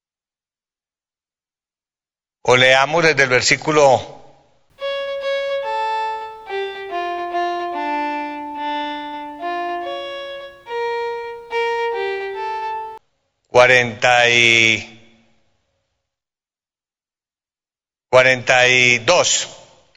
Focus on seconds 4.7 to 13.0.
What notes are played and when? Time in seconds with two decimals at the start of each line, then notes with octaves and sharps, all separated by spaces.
4.80 C#5
5.22 C#5
5.64 A4
6.48 G4
6.91 F4
7.32 F4
7.73 D4
8.57 D4
9.41 F4
9.83 C#5
10.68 A#4
11.52 A#4
11.93 G4
12.36 A4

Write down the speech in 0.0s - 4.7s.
O leamos desde el versículo